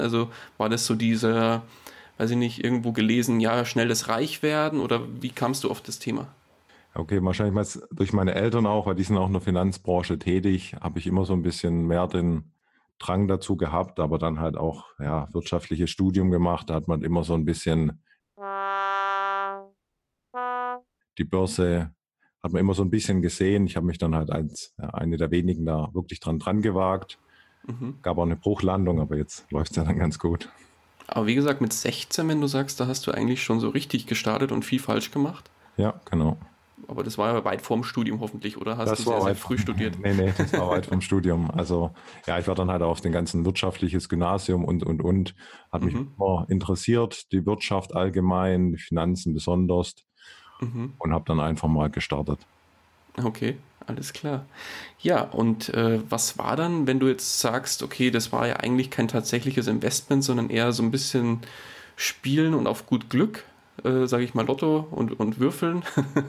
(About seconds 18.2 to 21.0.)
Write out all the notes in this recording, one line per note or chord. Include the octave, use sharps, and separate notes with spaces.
G3
B3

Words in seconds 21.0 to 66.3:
die Börse, hat man immer so ein bisschen gesehen. Ich habe mich dann halt als ja, eine der wenigen da wirklich dran dran gewagt. Mhm. Gab auch eine Bruchlandung, aber jetzt läuft es ja dann ganz gut. Aber wie gesagt, mit 16, wenn du sagst, da hast du eigentlich schon so richtig gestartet und viel falsch gemacht. Ja, genau. Aber das war ja weit vorm Studium hoffentlich, oder? Hast das du sehr, sehr früh studiert? Nee, nee, das war weit vom Studium. Also ja, ich war dann halt auf den ganzen wirtschaftliches Gymnasium und, und, und. Hat mich mhm. immer interessiert, die Wirtschaft allgemein, die Finanzen besonders. Mhm. Und habe dann einfach mal gestartet. Okay, alles klar. Ja, und äh, was war dann, wenn du jetzt sagst, okay, das war ja eigentlich kein tatsächliches Investment, sondern eher so ein bisschen Spielen und auf gut Glück? Äh, sage ich mal, Lotto und, und Würfeln.